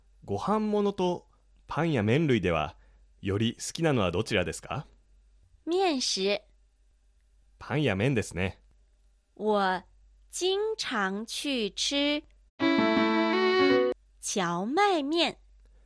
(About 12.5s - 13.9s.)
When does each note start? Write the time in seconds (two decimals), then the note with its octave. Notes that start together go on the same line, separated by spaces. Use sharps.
12.60 C#4 E4
12.78 A3
12.96 A3
13.33 F#4
13.59 C#4
13.70 B3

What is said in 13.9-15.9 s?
荞麦面。